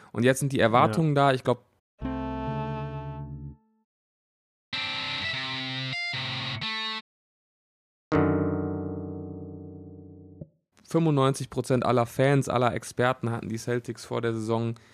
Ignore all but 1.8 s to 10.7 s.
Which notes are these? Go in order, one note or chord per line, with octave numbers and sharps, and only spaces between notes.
C2 A3 C4
D2 C#3
C4 D4
G2 E5
C3
F5
A2 C3
A3
F#2 D3 D#3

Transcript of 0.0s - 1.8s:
Und jetzt sind die Erwartungen ja. da. Ich glaube,